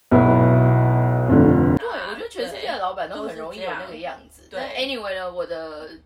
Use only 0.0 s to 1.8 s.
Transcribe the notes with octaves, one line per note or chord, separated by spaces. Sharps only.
B1 B2 B3 E4
F1 F2 D3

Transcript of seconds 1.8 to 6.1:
对我觉得全世界的老板都很容易有那个样子。对但 anyway 呢，我的